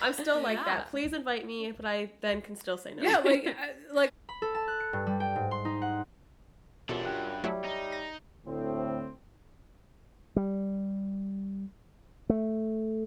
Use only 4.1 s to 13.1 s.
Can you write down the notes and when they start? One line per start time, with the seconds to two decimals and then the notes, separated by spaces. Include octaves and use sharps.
4.29 B5
4.42 A4
4.55 A5
4.68 F#6
4.80 C#7
4.93 G2
5.07 G3
5.20 G5
5.36 G#2
5.51 C6
5.65 D#4
5.82 F#5
6.89 F#2 B2 E3 D4 F4 G4 A4
7.06 G2 G5 F#6
7.44 F#3 G3 A3 E4 C#5 E5
7.64 D#4
7.92 A#6
8.46 D2 A2 C4
10.36 G3
12.30 A3